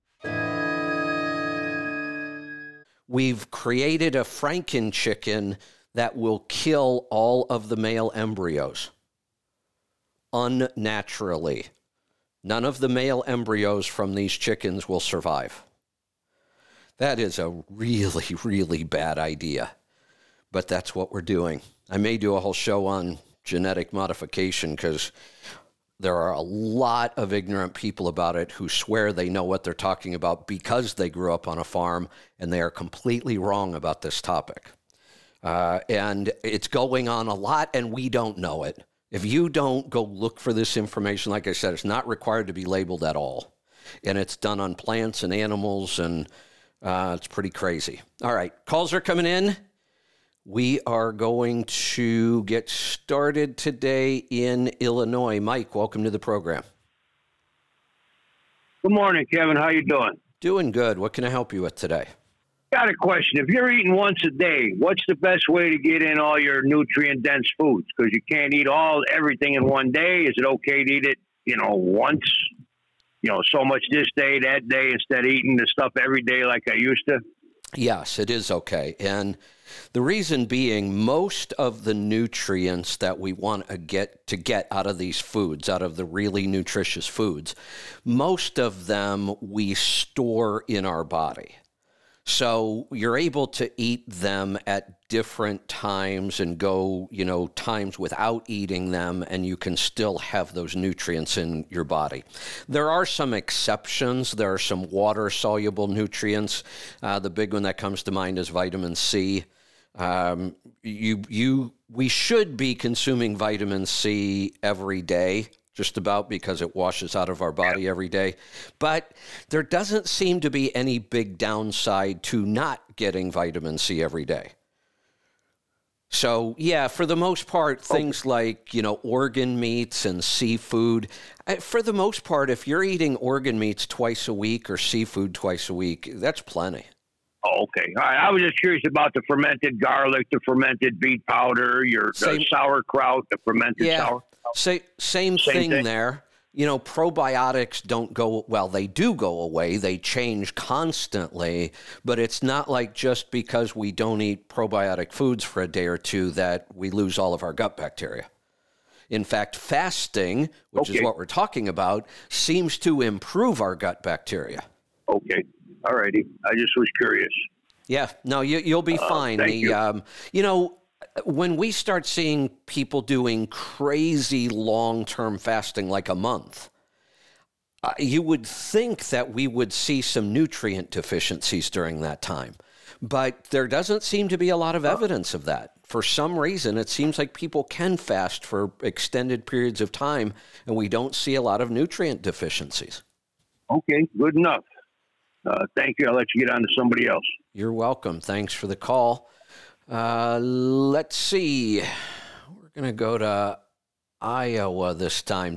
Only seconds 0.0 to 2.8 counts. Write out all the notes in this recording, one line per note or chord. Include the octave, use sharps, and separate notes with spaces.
F2 A2 D3 E3 D#5 G#6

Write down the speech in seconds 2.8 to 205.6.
We've created a Franken chicken that will kill all of the male embryos unnaturally. None of the male embryos from these chickens will survive. That is a really, really bad idea, but that's what we're doing. I may do a whole show on genetic modification because there are a lot of ignorant people about it who swear they know what they're talking about because they grew up on a farm and they are completely wrong about this topic. Uh, and it's going on a lot and we don't know it. If you don't go look for this information, like I said, it's not required to be labeled at all. And it's done on plants and animals, and uh, it's pretty crazy. All right, calls are coming in. We are going to get started today in Illinois. Mike, welcome to the program. Good morning, Kevin. How you doing? Doing good. What can I help you with today? Got a question. If you're eating once a day, what's the best way to get in all your nutrient dense foods? Because you can't eat all everything in one day. Is it okay to eat it, you know, once? You know, so much this day, that day, instead of eating the stuff every day like I used to? Yes, it is okay. And the reason being, most of the nutrients that we want to get to get out of these foods, out of the really nutritious foods, most of them we store in our body. So you're able to eat them at different times and go, you know, times without eating them, and you can still have those nutrients in your body. There are some exceptions. There are some water soluble nutrients. Uh, the big one that comes to mind is vitamin C. Um, you, you, we should be consuming vitamin C every day just about because it washes out of our body every day. But there doesn't seem to be any big downside to not getting vitamin C every day. So, yeah, for the most part, things like, you know, organ meats and seafood, uh, for the most part, if you're eating organ meats twice a week or seafood twice a week, that's plenty. Oh, okay. All right. I was just curious about the fermented garlic, the fermented beet powder, your the sauerkraut, the fermented yeah, sauerkraut. Say, same, same thing, thing there. You know, probiotics don't go, well, they do go away. They change constantly, but it's not like just because we don't eat probiotic foods for a day or two that we lose all of our gut bacteria. In fact, fasting, which okay. is what we're talking about, seems to improve our gut bacteria. Okay. All righty. I just was curious. Yeah. No, you, will be uh, fine. Thank the, you. Um, you know, when we start seeing people doing crazy long term fasting, like a month, uh, you would think that we would see some nutrient deficiencies during that time. But there doesn't seem to be a lot of evidence of that. For some reason, it seems like people can fast for extended periods of time, and we don't see a lot of nutrient deficiencies. Okay, good enough. Uh, thank you. I'll let you get on to somebody else. You're welcome. Thanks for the call. Uh, let's see. We're going to go to Iowa this time.